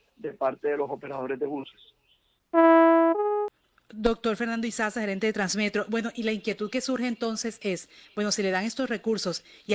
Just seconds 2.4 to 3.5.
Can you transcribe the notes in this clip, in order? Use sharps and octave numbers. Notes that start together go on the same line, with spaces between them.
E4
G#4